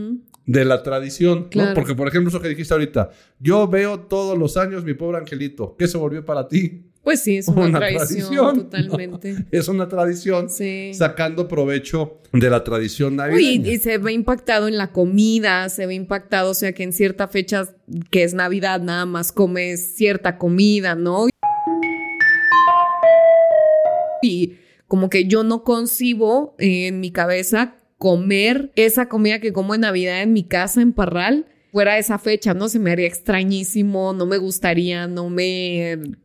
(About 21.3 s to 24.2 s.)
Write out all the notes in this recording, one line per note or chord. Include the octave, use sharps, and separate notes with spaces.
G#5
E4
C#7
A6
C6
F5
E5
D#5
F5